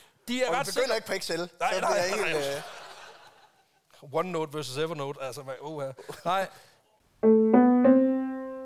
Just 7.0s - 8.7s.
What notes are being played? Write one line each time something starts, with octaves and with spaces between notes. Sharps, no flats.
A3
B3
C4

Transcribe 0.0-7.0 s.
de er Og ret vi begynder ikke på Excel. Nej, så nej, nej, helt, nej. øh, OneNote versus Evernote. Altså, hvad, uh, Nej.